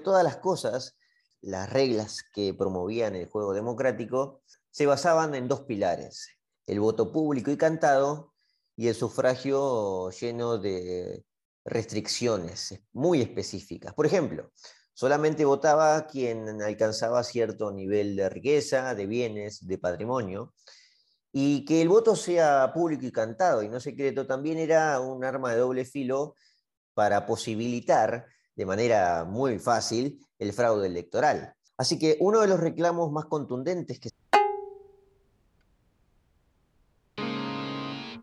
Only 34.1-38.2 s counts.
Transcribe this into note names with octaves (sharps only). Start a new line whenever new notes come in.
G4 G#4
A2 C#3 G#3 A#3 D#4 C5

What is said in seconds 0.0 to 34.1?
todas las cosas, las reglas que promovían el juego democrático se basaban en dos pilares, el voto público y cantado y el sufragio lleno de restricciones muy específicas. Por ejemplo, Solamente votaba quien alcanzaba cierto nivel de riqueza, de bienes, de patrimonio. Y que el voto sea público y cantado y no secreto también era un arma de doble filo para posibilitar de manera muy fácil el fraude electoral. Así que uno de los reclamos más contundentes que